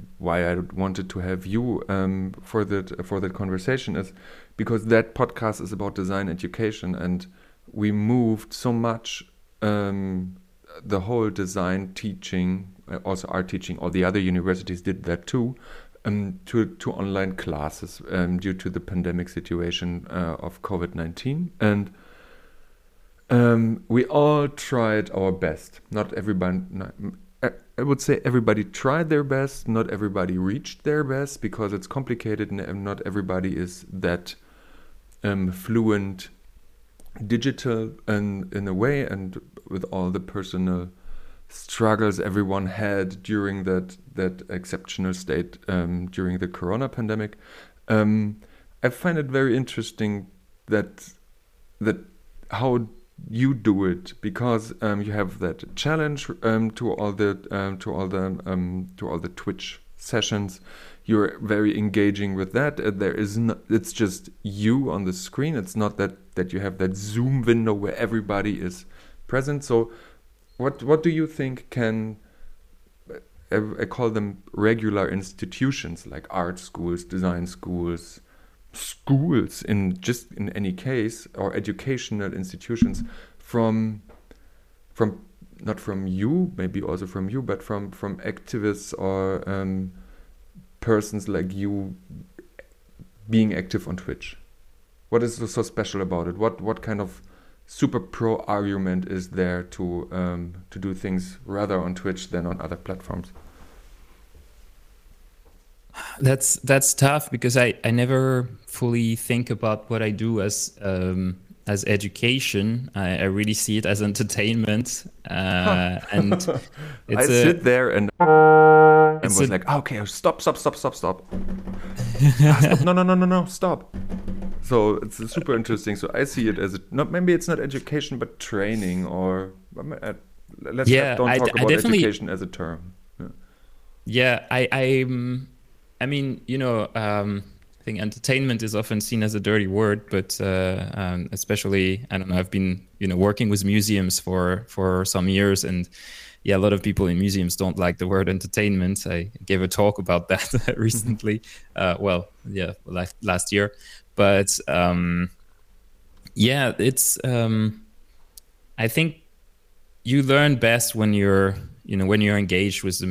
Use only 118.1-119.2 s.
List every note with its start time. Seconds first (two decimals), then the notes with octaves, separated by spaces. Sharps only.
118.20 F3
118.25 D#3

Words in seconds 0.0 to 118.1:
why I wanted to have you um, for that for that conversation is because that podcast is about design education, and we moved so much. Um, the whole design teaching, uh, also art teaching, all the other universities did that too, um, to to online classes um, due to the pandemic situation uh, of COVID nineteen, and um, we all tried our best. Not everybody. Not, I- would say everybody tried their best. Not everybody reached their best because it's complicated, and not everybody is that um, fluent digital in in a way and with all the personal struggles everyone had during that that exceptional state um, during the corona pandemic um, I find it very interesting that that how you do it because um, you have that challenge um, to all the um, to all the um, to all the Twitch sessions. You're very engaging with that. Uh, there is no, it's just you on the screen. It's not that that you have that Zoom window where everybody is present. So, what what do you think can I, I call them regular institutions like art schools, design schools, schools in just in any case or educational institutions from from not from you maybe also from you but from from activists or um, persons like you being active on Twitch? What is so special about it? What what kind of super pro argument is there to um, to do things rather on Twitch than on other platforms That's that's tough because I, I never fully think about what I do as um, as education. I, I really see it as entertainment, uh, and it's I a- sit there and